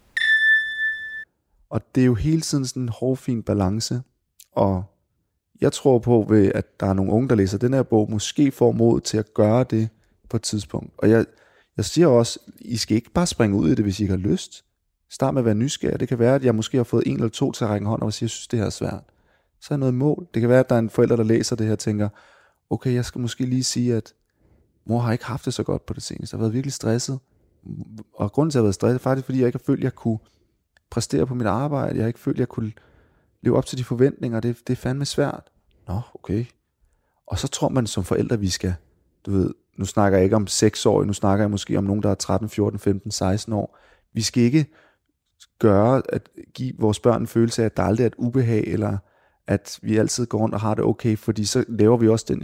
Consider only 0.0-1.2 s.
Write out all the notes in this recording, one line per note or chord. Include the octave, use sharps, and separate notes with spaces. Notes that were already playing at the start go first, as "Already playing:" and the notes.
A6